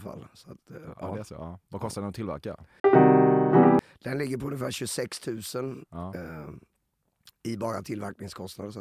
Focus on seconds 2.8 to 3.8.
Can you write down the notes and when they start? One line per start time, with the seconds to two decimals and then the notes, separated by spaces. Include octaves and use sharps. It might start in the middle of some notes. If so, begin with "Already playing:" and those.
2.84 G4
2.93 C3 D#3 G3 F#4
3.53 C3 E3 G3 B3 F#4
3.63 G4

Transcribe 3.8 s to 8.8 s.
Den ligger på ungefär 26 000 Ja. eh, i bara tillverkningskostnader. Så